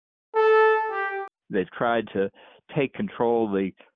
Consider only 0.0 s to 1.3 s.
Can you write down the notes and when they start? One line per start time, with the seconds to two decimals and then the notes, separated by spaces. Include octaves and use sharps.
0.34 A4
0.90 G4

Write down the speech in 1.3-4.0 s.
they've tried to take control of the